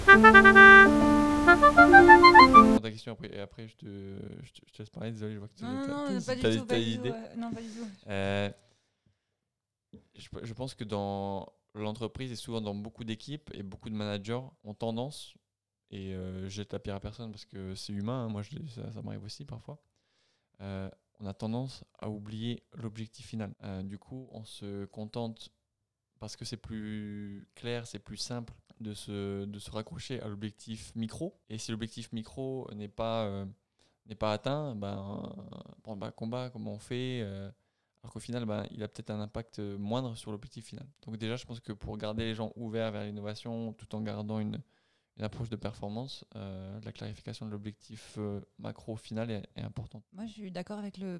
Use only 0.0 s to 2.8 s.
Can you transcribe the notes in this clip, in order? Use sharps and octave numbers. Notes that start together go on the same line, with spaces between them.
G4
A3
A4
G4
G4
G4
D4
D4
F4
D5
D4 F5
F4
G5
F4
A5
C6
A5
C4 C6
A3 D6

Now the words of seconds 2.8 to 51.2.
à ta question, après, et après je, te, je, te, je te laisse parler, désolé, je vois que tu Non, non, non, pas du t'as- tout. t'as Pas une du tout idée ouais. Non, pas du tout. euh, je, je pense que dans l'entreprise et souvent dans beaucoup d'équipes et beaucoup de managers ont tendance, et euh, je jette la pierre à personne parce que c'est humain, hein, moi je, l'ai- ça, ça m'arrive aussi parfois, euh, on a tendance à oublier l'objectif final. Euh, du coup, on se contente parce que c'est plus clair, c'est plus simple de se, de se raccrocher à l'objectif micro. Et si l'objectif micro n'est pas, euh, n'est pas atteint, ben, bon, ben, combat, comment on fait euh, alors qu'au final, ben, il a peut-être un impact euh, moindre sur l'objectif final. Donc déjà, je pense que pour garder les gens ouverts vers l'innovation, tout en gardant une, une approche de performance, euh, la clarification de l'objectif euh, macro final est importante. Moi, je suis d'accord avec le